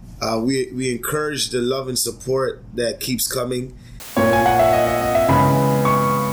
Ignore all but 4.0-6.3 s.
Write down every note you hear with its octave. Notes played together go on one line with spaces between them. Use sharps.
A#2 A#3 C#5
G#5
F#5
E5
D#5
D#5
D#5
E5
C#3 E3 G#3 B3 B5
C#6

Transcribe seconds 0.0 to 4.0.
uh, we we encourage the love and support that keeps coming,